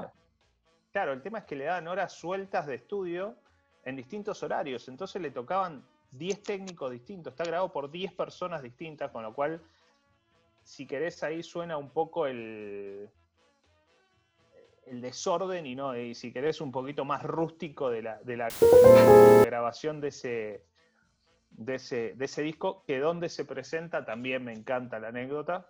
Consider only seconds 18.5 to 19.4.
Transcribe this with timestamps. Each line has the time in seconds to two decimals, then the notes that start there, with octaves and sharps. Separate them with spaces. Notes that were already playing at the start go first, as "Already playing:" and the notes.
18.62 A#4
18.73 B4
18.83 A#2 G3 C4 E4 A4 C5
19.08 G#4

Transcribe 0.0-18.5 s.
Claro. Claro, el tema es que le daban horas sueltas de estudio en distintos horarios, entonces le tocaban 10 técnicos distintos, está grabado por 10 personas distintas, con lo cual, si querés, ahí suena un poco el, el desorden y, no, y si querés un poquito más rústico de la, de la